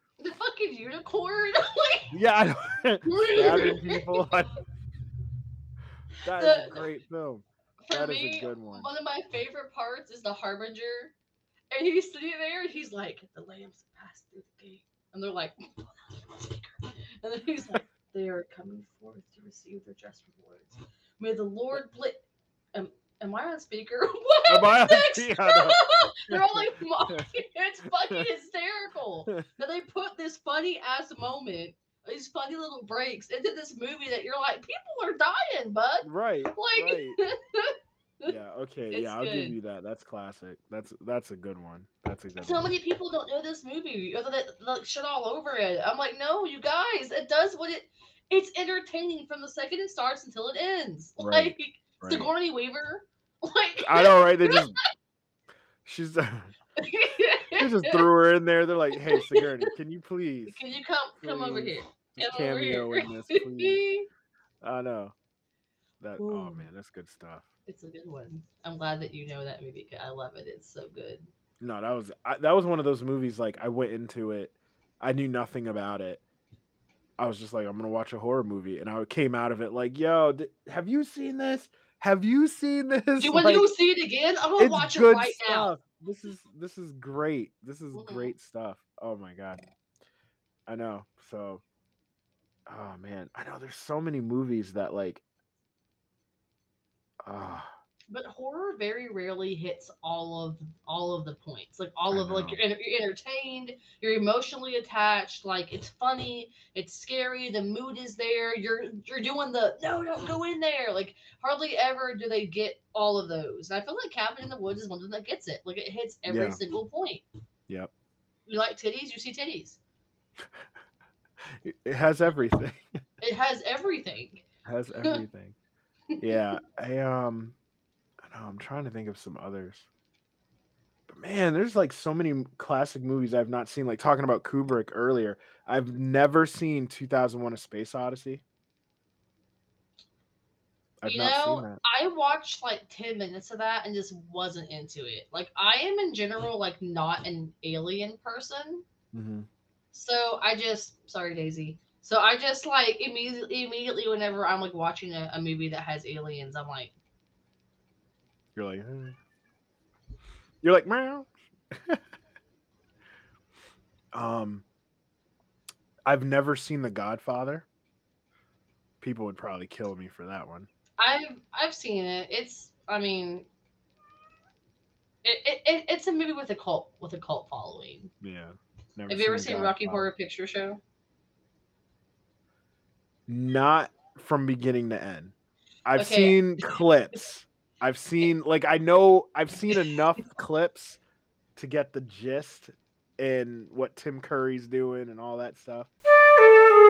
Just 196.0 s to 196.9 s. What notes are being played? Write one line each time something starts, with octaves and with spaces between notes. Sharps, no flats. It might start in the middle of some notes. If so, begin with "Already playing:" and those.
D5
A4
G#4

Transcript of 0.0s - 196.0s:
the fucking unicorn. like, Yeah, I know. stabbing people. I- that is a great film. That is a good one. One of my favorite parts is the harbinger, and he's sitting there and he's like, "The lambs passed through the gate," and they're like, and then he's like, "They are coming forth to receive their just rewards. May the Lord bless." Am, am I on speaker? What? Am I on speaker? They're all like mocking. It's fucking hysterical. that they put this funny ass moment, these funny little breaks into this movie that you're like, people are dying, bud. Right. Like, Right. Yeah. Okay. It's yeah, I'll good. give you that. That's classic. That's that's a good one. That's a good so one. many people don't know this movie, or they like shit all over it. I'm like, no, you guys, it does what it. It's entertaining from the second it starts until it ends. Right, Like Right. Sigourney Weaver. Like I know, right? They just she's they just threw her in there. They're like, "Hey, Sigourney, can you please Can you come come over here? Come over cameo here. in this, please?" I know. That oh man, that's good stuff. It's a good one. I'm glad that you know that movie. I love it. It's so good. No, that was I, that was one of those movies. Like I went into it, I knew nothing about it. I was just like, I'm gonna watch a horror movie, and I came out of it like, Yo, th- have you seen this? Have you seen this? Do you want Like, to see it again? I'm gonna watch it right now. This is this is great. This is Mhm. great stuff. Oh my god, I know. So, oh man, I know. There's so many movies that like, ah, But horror very rarely hits all of all of the points. Like all I of like you're, you're entertained, you're emotionally attached. Like it's funny, it's scary, the mood is there. You're you're doing the no, don't go in there. Like hardly ever do they get all of those. And I feel like Cabin in the Woods is one of them that gets it. Like it hits every Yeah. single point. Yep. You like titties, you see titties. it it has everything. It has everything. has everything. yeah, I um, I know. I'm trying to think of some others. But man, there's like so many classic movies I've not seen. Like talking about Kubrick earlier, I've never seen 2001: A Space Odyssey. I've you know. I watched like 10 minutes of that and just wasn't into it. Like, I am in general, like, not an alien person. Mhm. So I just, sorry, Daisy. So I just, like, immediately, immediately, whenever I'm, like, watching a, a movie that has aliens, I'm like, You're like, "Eh." you're like, meow. um, I've never seen The Godfather. People would probably kill me for that one. I've, I've seen it. It's, I mean, it, it, it, it's a movie with a cult, with a cult following. Yeah. Never Have you ever The seen Rocky Horror Picture Show? Not from beginning to end. I've Okay. seen clips. I've seen like I know I've seen enough clips to get the gist and what Tim Curry's doing and all that stuff.